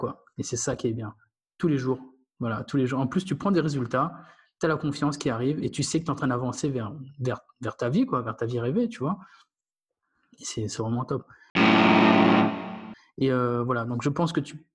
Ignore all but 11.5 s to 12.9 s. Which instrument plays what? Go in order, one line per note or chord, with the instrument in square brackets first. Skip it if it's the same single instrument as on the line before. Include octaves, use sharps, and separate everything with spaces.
[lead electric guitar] F#2 A2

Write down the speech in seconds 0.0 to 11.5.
quoi. Et c'est ça qui est bien. Tous les jours, voilà, tous les jours. En plus, tu prends des résultats, tu as la confiance qui arrive et tu sais que tu es en train d'avancer vers, vers, vers ta vie quoi, vers ta vie rêvée, tu vois. C'est vraiment top.